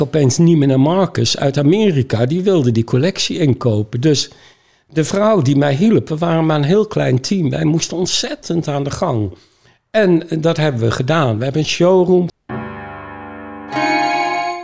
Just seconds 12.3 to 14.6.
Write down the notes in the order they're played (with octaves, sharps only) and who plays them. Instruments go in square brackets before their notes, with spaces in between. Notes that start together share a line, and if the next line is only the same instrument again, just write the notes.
[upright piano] D2 G2
[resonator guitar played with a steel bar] C#3 D#4 [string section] F4 C#7 [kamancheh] G#5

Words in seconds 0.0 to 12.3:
opeens Neiman Marcus uit Amerika. Die wilde die collectie inkopen. Dus de vrouw die mij hielp, we waren maar een heel klein team. Wij moesten ontzettend aan de gang. En dat hebben we gedaan. We hebben een showroom